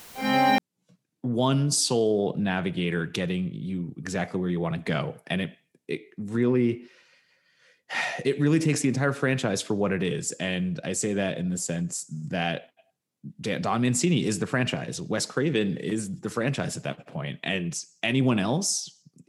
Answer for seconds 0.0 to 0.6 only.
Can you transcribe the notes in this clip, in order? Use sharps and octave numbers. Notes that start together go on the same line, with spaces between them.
C#3 G#3 C4 G5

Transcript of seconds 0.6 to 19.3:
one sole navigator getting you exactly where you want to go. And it it really it really takes the entire franchise for what it is. And I say that in the sense that Don Mancini is the franchise. Wes Craven is the franchise at that point. And anyone else,